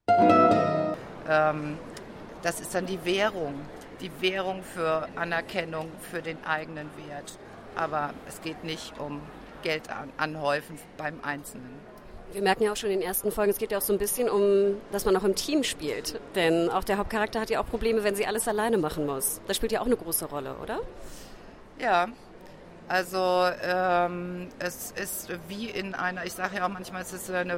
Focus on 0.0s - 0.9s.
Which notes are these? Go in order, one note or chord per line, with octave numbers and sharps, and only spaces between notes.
F5
F#3 B3 D#4
E5
D#3 D#5